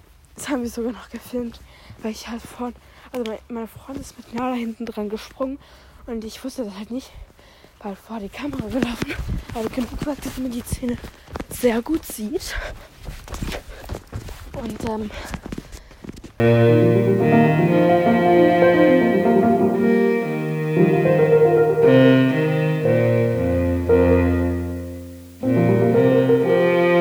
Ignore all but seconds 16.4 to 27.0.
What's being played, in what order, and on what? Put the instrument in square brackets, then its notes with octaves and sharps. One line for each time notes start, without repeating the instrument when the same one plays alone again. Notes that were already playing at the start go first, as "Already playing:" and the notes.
Already playing: [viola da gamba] A#2
[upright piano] D#3
F3
G3
G3
[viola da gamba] D#3 [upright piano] A#3
[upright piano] A#3
F3
[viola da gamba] F3 [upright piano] D#4
[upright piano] F4
A#3
F4
D#4
F4
C5
D#4
C4
A#3
G3
A#3
G3
A#3
G3
[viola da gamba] A#3
D#3
[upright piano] F3
G3
F4
C5
A#4
A#4
F4
A#4
G4
[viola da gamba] C3 [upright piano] A#4
[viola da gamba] D#3
[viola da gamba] A#2 [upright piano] C5
[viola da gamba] F2
[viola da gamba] F2 [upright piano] A#4
[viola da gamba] A#2 [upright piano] C4
[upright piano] F3
G3
A#3
[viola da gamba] C3 [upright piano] A#4
[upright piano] C5
A#4
[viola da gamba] F3 [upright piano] G4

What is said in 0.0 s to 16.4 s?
das haben wir sogar noch gefilmt, weil ich halt vorhin, also mein, mein Freund ist mit Nala hinten dran gesprungen und ich wusste das halt nicht, weil vor die Kamera gelaufen, aber genug gesagt, dass man die Szene sehr gut sieht. Und ähm,